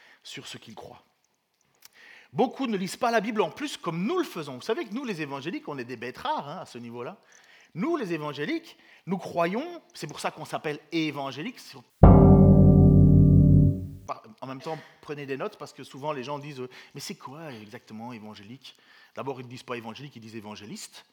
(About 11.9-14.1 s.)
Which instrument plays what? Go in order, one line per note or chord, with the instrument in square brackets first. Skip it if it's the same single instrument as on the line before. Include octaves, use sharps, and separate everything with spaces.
[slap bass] G1 F#2 G3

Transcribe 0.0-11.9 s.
sur ce qu'ils croient. Beaucoup ne lisent pas la Bible en plus comme nous le faisons. Vous savez que nous, les évangéliques, on est des bêtes rares hein, à ce niveau-là. Nous, les évangéliques, nous croyons, c'est pour ça qu'on s'appelle évangélique.